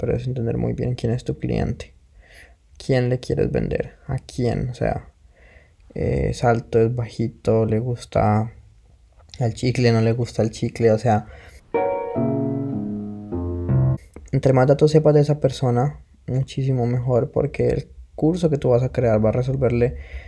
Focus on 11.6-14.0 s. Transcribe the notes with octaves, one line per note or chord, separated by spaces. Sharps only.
A#4 B4 C#5 F#5
A#2 C#3 E5
G#2
F2
C2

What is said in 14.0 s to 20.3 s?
entre más datos sepas de esa persona, muchísimo mejor porque el curso que tú vas a crear va a resolverle